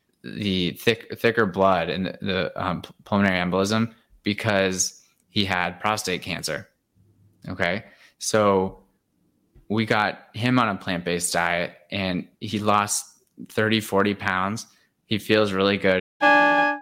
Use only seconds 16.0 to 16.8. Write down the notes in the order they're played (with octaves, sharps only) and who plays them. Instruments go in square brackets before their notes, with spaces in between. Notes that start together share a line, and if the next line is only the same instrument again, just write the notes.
[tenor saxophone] D4 [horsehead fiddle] G#5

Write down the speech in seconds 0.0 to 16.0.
the thick thicker blood and the, the um, pulmonary embolism because he had prostate cancer. Okay, so we got him on a plant based diet and he lost 30, 40 pounds. He feels really good.